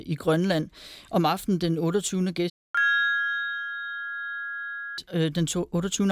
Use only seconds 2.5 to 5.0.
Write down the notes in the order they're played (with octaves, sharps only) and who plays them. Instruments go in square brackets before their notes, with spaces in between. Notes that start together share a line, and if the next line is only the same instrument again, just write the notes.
[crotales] F6 G#6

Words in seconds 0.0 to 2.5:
i Grønland. Om aftenen den 28.